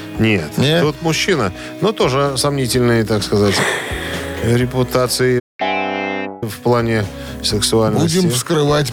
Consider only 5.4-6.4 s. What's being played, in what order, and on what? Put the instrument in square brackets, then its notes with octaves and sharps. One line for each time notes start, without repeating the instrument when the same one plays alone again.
[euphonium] G2 [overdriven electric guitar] C4 [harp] E5 F#5 G#5